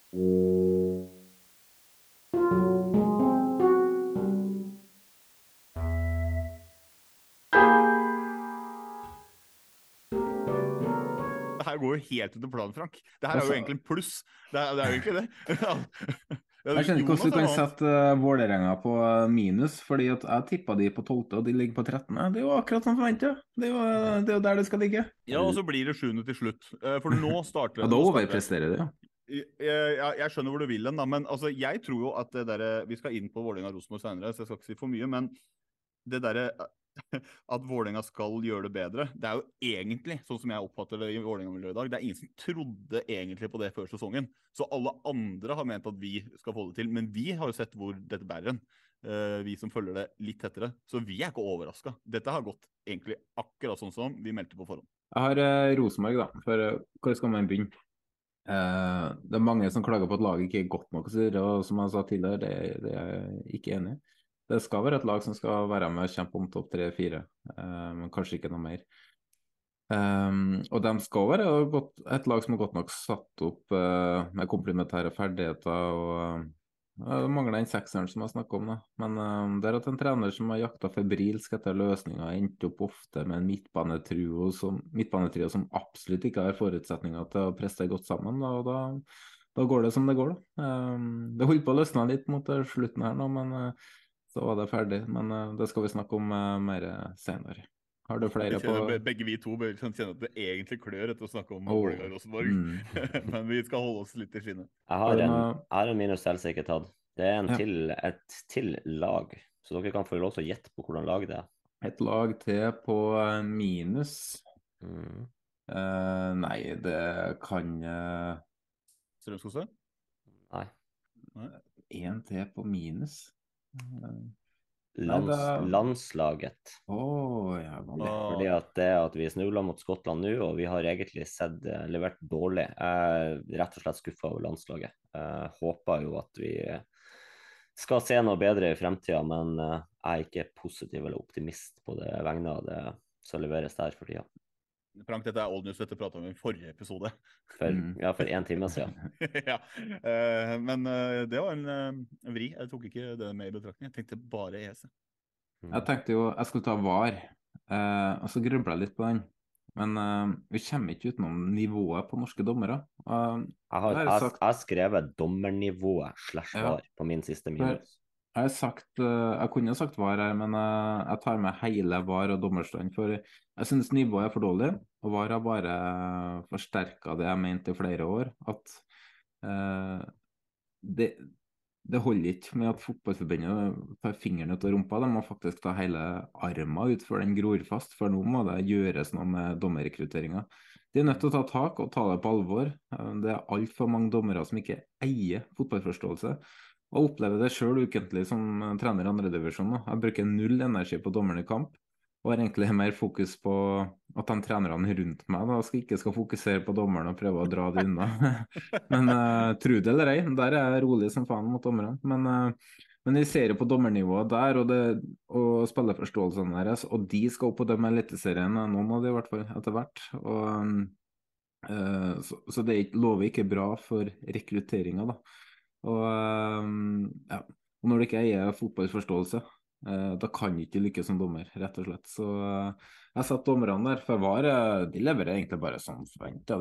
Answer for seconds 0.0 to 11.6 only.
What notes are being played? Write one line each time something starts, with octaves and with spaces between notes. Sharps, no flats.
F#2
F4
F#3
G#3
C4
F#4
G3
E2 E5
A#3 G4 G#4 G#5 B5 G6
A3 B3 G4 A#4
C#4
C#3 G3 F#4 B4 D5
E3 B3 E4 A4 A#4 C#5
D3 C#5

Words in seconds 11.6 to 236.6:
Det her går jo helt etter planen, Frank. Det her er jo Altså- egentlig en pluss. Det er, det er jo egentlig det. Jeg skjønner ikke hvordan du kan sette uh, Vålerenga på eh, minus, fordi at jeg tippa de på 12., og de ligger på 13. Det er jo akkurat som forventa. Det, er jo, eh, det er jo der det skal ligge. Ja, og så blir det 7. til slutt. Eh, For nå starter Ja, da overpresterer de, ja. Jeg, jeg, jeg skjønner hvor du vil hen, men altså, jeg tror jo at det derre Vi skal inn på Vålerenga-Rosenborg senere, så jeg skal ikke si for mye, men det derre at Vålerenga skal gjøre det bedre, det er jo egentlig, sånn som jeg oppfatter det i Vålerenga-miljøet i dag, det er ingen som trodde egentlig på det før sesongen. Så alle andre har ment at vi skal få det til, men vi har jo sett hvor dette bærer hen. eh, vi som følger det litt tettere. Så vi er ikke overraska. Dette har gått egentlig akkurat sånn som vi meldte på forhånd. Jeg har eh, Rosenborg, da. For eh, hvor skal man begynne? Eh, det er mange som klager på at laget ikke er godt nok, og, som jeg sa tidligere, det, det er jeg ikke enig i. Det skal være et lag som skal være med og kjempe om topp tre-fire, eh, men kanskje ikke noe mer. Um, og de skal være et lag som er godt nok satt opp uh, med komplementære ferdigheter. og uh, mangler den sekseren som jeg snakka om. Da. Men uh, det er at en trener som har jakta febrilsk etter løsninger, endte opp ofte med en midtbanetrio som, midtbanetrio som absolutt ikke har forutsetninger til å prestere godt sammen. Da, og da, da går det som det går. Da. Um, det holdt på å løsne litt mot slutten her nå, men eh, så var det ferdig. Men eh, det skal vi snakke om eh, mer senere. Har du flere på begge vi to bør kan kjenne at det egentlig klør etter å snakke om Åh, Vålerenga Rosenborg. mm. Men vi skal holde oss litt i skinnet. Jeg Har en, jeg har en minus ikke tatt. Det er en Ja. til, et til lag, så dere kan få lov til å gjette på hvordan lag det er. Et lag til på eh, minus. Mm. Eh, nei, det kan uh, Strømskose? Nei. Én til på minus. Eh, Lands, Landslaget. Oh, ja. Fordi at det at vi snubla mot Skottland nå, og vi har egentlig sett eh, levert dårlig. Jeg er rett og slett skuffa over landslaget. Jeg håper jo at vi skal se noe bedre i fremtida, men eh, jeg er ikke positiv eller optimist på det vegne av det som leveres der for tida. Frank, dette er old news, dette prata vi om i forrige episode. For, Mm. ja, for én time siden. ja. Uh, men uh, det var en uh, vri. Jeg tok ikke det med i betraktning. Jeg tenkte bare E ESE. Mm. Jeg tenkte jo jeg skulle ta VAR, eh, og så grubla jeg litt på den. Men vi kommer ikke utenom nivået på norske dommere. Eh, Jeg har, jeg, sagt. jeg skrevet dommernivået slash Ja. var på min siste minus. Jeg sagt, eh, jeg kunne sagt VAR her, men eh, jeg tar med hele VAR og dommerstand. For jeg syns nivået er for dårlig, og VAR har bare forsterka det jeg mente i flere år. At eh, det, det holder ikke med at Fotballforbundet tar fingeren ut av rumpa, de må faktisk ta hele armen ut før den gror fast. For nå må det gjøres noe med dommerrekrutteringa. De er nødt til å ta tak og ta det på alvor. Eh, Det er altfor mange dommere som ikke eier fotballforståelse. Og opplever det sjøl ukentlig som eh, trener i andredivisjon. Jeg bruker null energi på dommeren i kamp. Og har egentlig mer fokus på at de trenerne rundt meg da, skal ikke skal fokusere på dommeren og prøve å dra det unna. Men uh, tro det eller ei, der er jeg rolig som faen mot dommerne. Men, uh, men vi ser jo på dommernivået der og, det, og spillerforståelsen deres, og de skal opp og dømme Eliteserien, noen av de i hvert fall, etter hvert. Og, uh, så, så det er lover ikke bra for rekrutteringa, da. Og, eh, ja. og når du ikke eier fotballforståelse, eh, da kan ikke lykkes som dommer, rett og slett. Så eh, jeg satt dommerne der, for var, eh, de leverer egentlig bare som forventa,